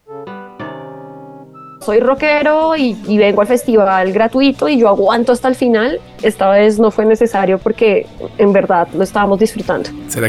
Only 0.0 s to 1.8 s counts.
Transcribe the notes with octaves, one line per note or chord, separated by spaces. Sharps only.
C#3 A4
G3 B3 B4
C3 D#3 C#4 D5
E6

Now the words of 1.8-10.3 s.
Soy rockero y, y vengo al festival gratuito y yo aguanto hasta el final. Esta vez no fue necesario porque en verdad lo estábamos disfrutando. ¿Será